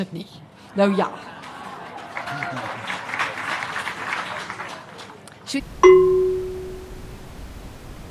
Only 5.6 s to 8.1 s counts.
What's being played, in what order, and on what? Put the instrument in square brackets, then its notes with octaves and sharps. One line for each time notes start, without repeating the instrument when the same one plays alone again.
[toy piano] F#4 C6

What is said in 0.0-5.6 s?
dit nie? Nou ja. So